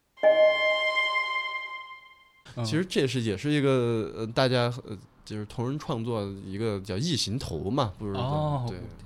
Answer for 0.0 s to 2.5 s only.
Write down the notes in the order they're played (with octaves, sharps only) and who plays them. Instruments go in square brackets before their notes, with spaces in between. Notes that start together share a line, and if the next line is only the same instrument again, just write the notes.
[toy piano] D#5 G#5 [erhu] C6